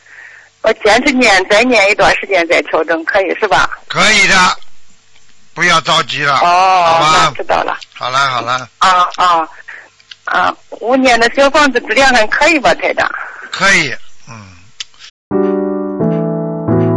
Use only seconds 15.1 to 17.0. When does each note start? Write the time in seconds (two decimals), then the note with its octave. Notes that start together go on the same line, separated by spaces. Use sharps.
15.31 G3 D4 F#4
16.00 E3 A3 D4
16.68 A2 E3 B3 F#4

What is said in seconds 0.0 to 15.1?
我坚持念，再念一段时间再调整，可以是吧？可以的，不要着急了，好哦，那知？道了。好了好了，啊啊啊！我念的小房子质量还可以吧，台长？可以，嗯。